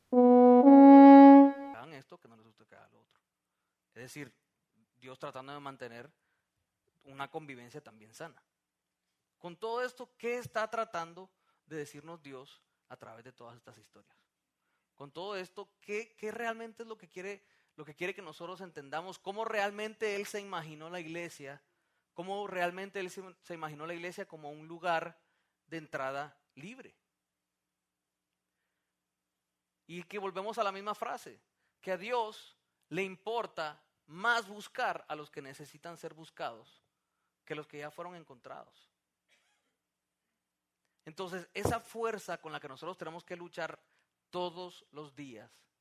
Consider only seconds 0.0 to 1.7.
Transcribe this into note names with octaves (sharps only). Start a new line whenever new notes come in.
B3
C#4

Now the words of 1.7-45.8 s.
hagan esto, que no les gusta que hagan lo otro. Es decir, Dios tratando de mantener una convivencia también sana. Con todo esto, ¿qué está tratando de decirnos Dios a través de todas estas historias. Con todo esto, ¿qué, realmente es lo que, quiere, lo que quiere que nosotros entendamos? ¿Cómo realmente Él se imaginó la iglesia? ¿Cómo realmente Él se, se imaginó la iglesia como un lugar de entrada libre? Y que volvemos a la misma frase, que a Dios le importa más buscar a los que necesitan ser buscados que los que ya fueron encontrados. Entonces, esa fuerza con la que nosotros tenemos que luchar todos los días,